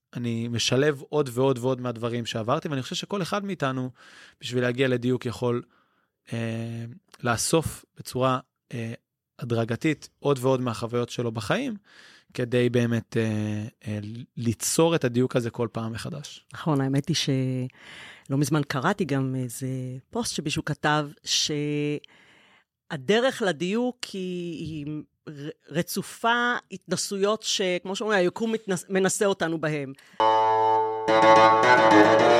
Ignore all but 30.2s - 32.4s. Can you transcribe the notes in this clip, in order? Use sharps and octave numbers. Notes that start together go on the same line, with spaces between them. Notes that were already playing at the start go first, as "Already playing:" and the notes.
Already playing: A2
A2
A2
A2
B2
A2
G#2
A2
A#2